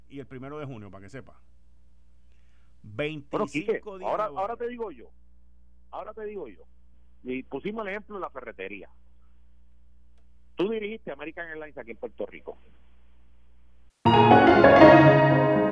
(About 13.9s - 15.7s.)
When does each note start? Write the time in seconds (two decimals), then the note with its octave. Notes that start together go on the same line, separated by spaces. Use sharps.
14.05 A#2 A#5
14.14 G#4 G#5
14.31 C#4 F#4 F#5
14.47 F4 F5
14.56 G#3
14.64 C#4 C#5
14.76 F5
14.81 C#3 D#4 D#5
15.06 C#3
15.31 C4
15.56 G#3